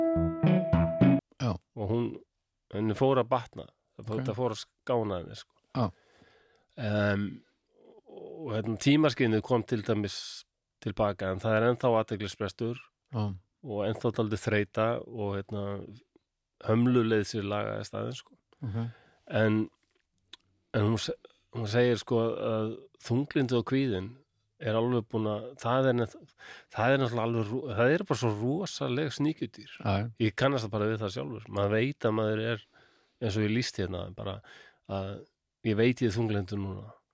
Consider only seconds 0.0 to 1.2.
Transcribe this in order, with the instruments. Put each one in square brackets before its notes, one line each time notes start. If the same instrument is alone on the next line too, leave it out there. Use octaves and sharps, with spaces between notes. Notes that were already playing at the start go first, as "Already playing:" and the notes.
Already playing: [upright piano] E4
[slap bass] E2
D#3 F#3
E2
C3 F#3 C#4